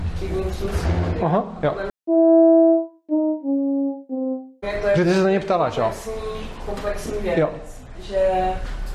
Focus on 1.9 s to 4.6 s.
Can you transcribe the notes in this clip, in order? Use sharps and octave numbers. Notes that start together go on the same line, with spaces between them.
E4
D#4
C#4
C4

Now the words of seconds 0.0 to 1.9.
těch vnitřní svobody. Aha, jo.